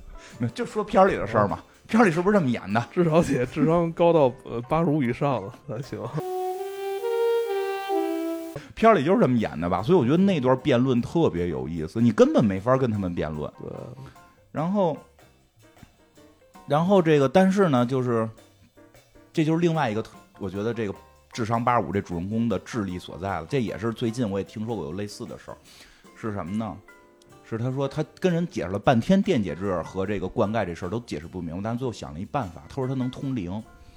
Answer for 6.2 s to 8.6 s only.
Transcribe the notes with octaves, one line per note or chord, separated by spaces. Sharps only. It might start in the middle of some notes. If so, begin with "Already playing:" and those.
Already playing: F#4
G4
A#4
G4
E4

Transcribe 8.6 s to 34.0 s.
片里就是这么演的吧？所以我觉得那段辩论特别有意思，你根本没法跟他们辩论。对，然后，然后这个，但是呢，就是这就是另外一个，我觉得这个智商八十五这主人公的智力所在了。这也是最近我也听说过有类似的事儿，是什么呢？是他说他跟人解释了半天电解质和这个灌溉这事儿都解释不明白，但是最后想了一办法，他说他能通灵，